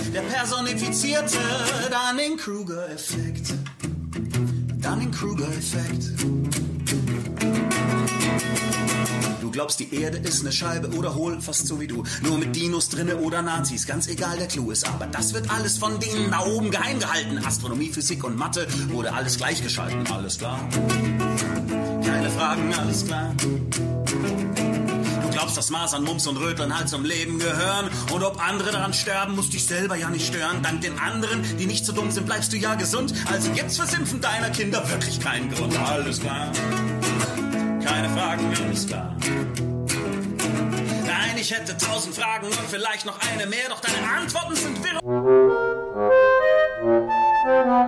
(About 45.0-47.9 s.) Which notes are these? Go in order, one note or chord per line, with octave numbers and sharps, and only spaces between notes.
B2
C3
A#4
G#2
C5
D#5
A#2
A5
A5
C4
B3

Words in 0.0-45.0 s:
Der personifizierte Dunning-Kruger-Effekt. Dunning-Kruger-Effekt. Du glaubst, die Erde ist eine Scheibe oder hohl, fast so wie du. Nur mit Dinos drinne oder Nazis, ganz egal, der Clou ist. Aber das wird alles von denen da oben geheim gehalten. Astronomie, Physik und Mathe wurde alles gleichgeschalten, alles klar. Keine Fragen, alles klar. Glaubst, dass Maß an Mums und Röteln halt zum Leben gehören. Und ob andere daran sterben, muss dich selber ja nicht stören. Dank den anderen, die nicht so dumm sind, bleibst du ja gesund. Also gibt's fürs Impfen deiner Kinder wirklich keinen Grund. Alles klar. Keine Fragen, alles klar. Nein, ich hätte tausend Fragen und vielleicht noch eine mehr, doch deine Antworten sind wirr